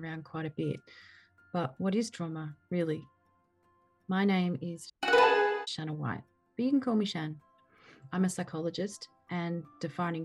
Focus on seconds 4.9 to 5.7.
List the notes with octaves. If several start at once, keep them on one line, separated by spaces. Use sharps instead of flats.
F#4
F#5
B4
A5
G#4